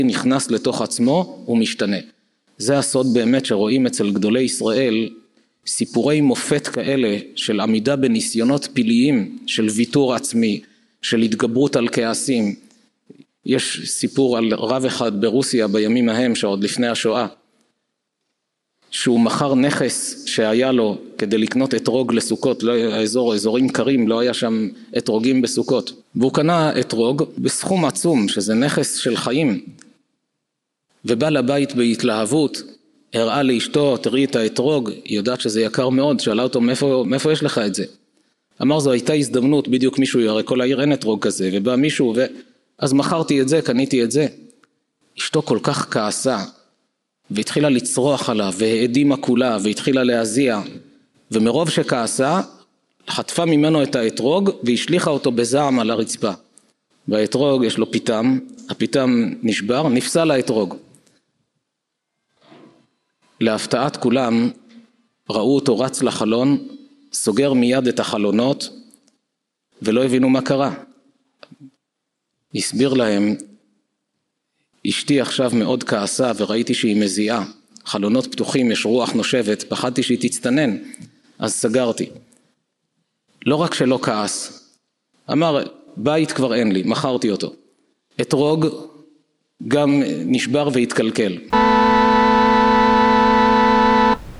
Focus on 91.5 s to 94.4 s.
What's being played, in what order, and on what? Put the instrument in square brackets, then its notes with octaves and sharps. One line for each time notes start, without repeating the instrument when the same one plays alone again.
[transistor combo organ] A3 B3